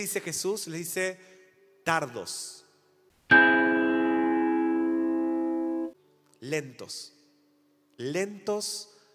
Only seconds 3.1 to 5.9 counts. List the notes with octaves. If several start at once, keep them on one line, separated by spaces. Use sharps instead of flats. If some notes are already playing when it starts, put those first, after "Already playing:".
C4 E4 G#4 G6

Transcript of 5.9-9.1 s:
lentos, lentos